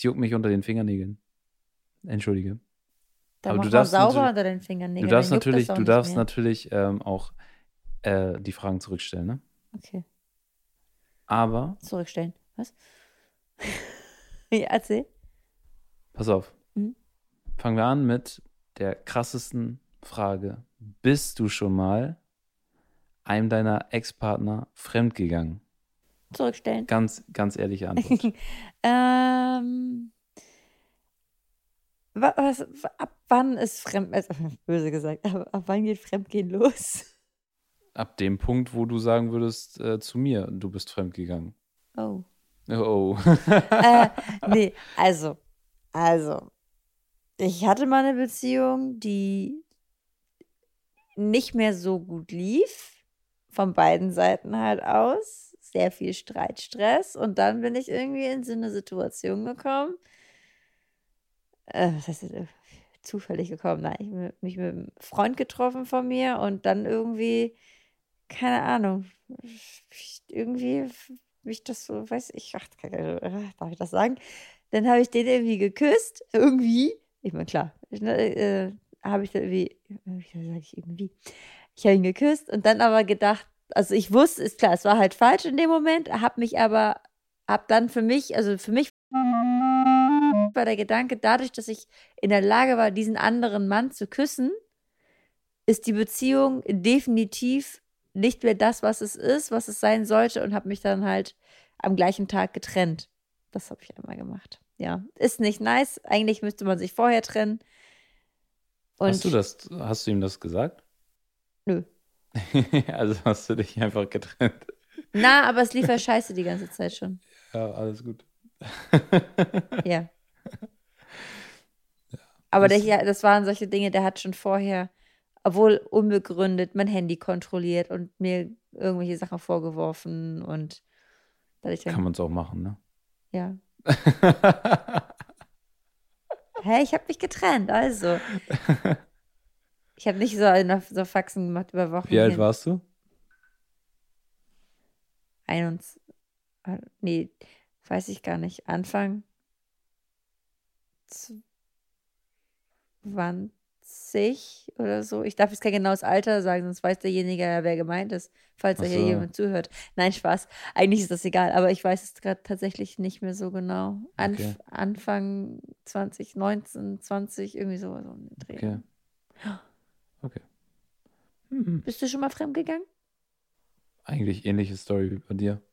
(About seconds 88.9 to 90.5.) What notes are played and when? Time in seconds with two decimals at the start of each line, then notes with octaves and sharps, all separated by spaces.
89.13 C4
89.23 B3
89.32 A#3
89.42 B3
89.60 C4
89.85 C4
90.09 D4
90.20 D4
90.32 G#3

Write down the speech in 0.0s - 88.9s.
juckt mich unter den Fingernägeln. Entschuldige. Da Aber du darfst sauber unter den Fingernägeln. Du darfst natürlich, du darfst natürlich ähm, auch äh, die Fragen zurückstellen, ne? Okay. Aber. Zurückstellen. Was? ja, erzähl. Pass auf. Mhm. Fangen wir an mit der krassesten Frage. Bist du schon mal einem deiner Ex-Partner fremdgegangen? Zurückstellen. Ganz, ganz ehrliche Antwort. ähm. Was, ab wann ist Fremd, also, böse gesagt, ab, ab wann geht Fremdgehen los? Ab dem Punkt, wo du sagen würdest äh, zu mir, du bist fremdgegangen. Oh. Oh. äh, nee, also, also, ich hatte mal eine Beziehung, die nicht mehr so gut lief, von beiden Seiten halt aus, sehr viel Streit, Stress und dann bin ich irgendwie in so eine Situation gekommen, äh, was heißt das, zufällig gekommen. Nein, ich habe mich mit einem Freund getroffen von mir und dann irgendwie, keine Ahnung, irgendwie, wie ich das so, weiß ich, ach, darf ich das sagen? Dann habe ich den irgendwie geküsst, irgendwie. Ich meine, klar, äh, habe ich irgendwie, wie sage ich irgendwie? Ich habe ihn geküsst und dann aber gedacht, also ich wusste, ist klar, es war halt falsch in dem Moment, habe mich aber, habe dann für mich, also für mich